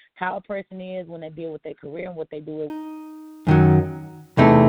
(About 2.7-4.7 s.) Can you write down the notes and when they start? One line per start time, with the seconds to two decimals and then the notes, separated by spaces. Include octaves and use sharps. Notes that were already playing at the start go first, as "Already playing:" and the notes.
Already playing: D#4
3.47 F#2 D#3 F#3
4.37 E2 C3 E3 A3 D#4